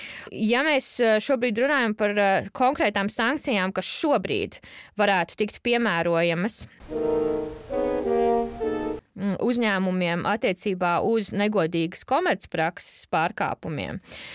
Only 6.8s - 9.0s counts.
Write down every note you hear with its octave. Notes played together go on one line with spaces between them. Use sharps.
B2 D#3 E3 A3 D#4 A#4
B3 C4 D#4 G#4 C#5
A#3 G4
B2 A#3 D#4 G#4 A4